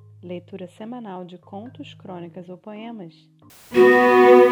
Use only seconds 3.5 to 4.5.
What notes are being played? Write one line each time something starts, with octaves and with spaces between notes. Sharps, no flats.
B3 F#4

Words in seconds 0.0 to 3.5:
leitura semanal de contos, crônicas ou poemas.